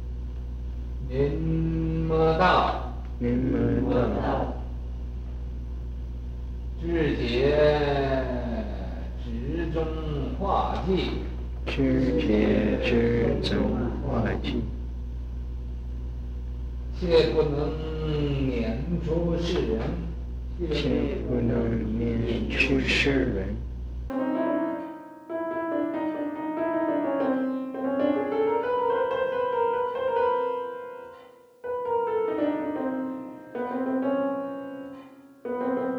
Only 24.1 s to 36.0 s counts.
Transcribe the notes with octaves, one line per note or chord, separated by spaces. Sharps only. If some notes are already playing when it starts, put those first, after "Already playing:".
Already playing: C4 C#4
D#4
E4
D4
D#4
E4
E4
D4
D#4
D4
D#4
E4
D#4
D4
C#4
C4
C4
C#4
D4
G#4
A4
A#4
B4
A#4
C5
B4
C5
B4
A#4
B4
C5
A#4
B4
B4
A#4
A4
D#4
D4
D#4
D4
C4
B3
C4
C4
C#4
B3
C4
C4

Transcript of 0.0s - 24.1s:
临末道，临末道，智解之中化际，智解之中化际，切不能免出世人，切不能免出世人。